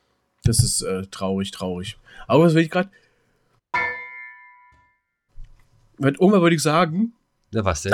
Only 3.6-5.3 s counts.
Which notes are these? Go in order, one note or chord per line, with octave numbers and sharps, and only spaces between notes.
B5 A6 C7 C#7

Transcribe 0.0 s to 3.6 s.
Das ist äh, traurig, traurig. Aber was will ich gerade.